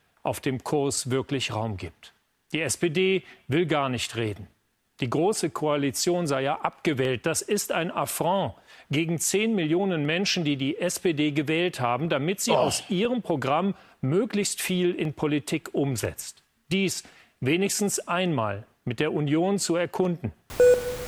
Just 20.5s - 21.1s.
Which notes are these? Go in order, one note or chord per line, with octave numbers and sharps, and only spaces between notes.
B4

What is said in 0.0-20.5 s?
auf dem Kurs wirklich Raum gibt. Die SPD will gar nicht reden. Die große Koalition sei ja abgewählt. Das ist ein Affront gegen 10 Millionen Menschen, die die SPD gewählt haben, damit sie aus ihrem Programm möglichst viel in Politik umsetzt. Dies wenigstens einmal mit der Union zu erkunden.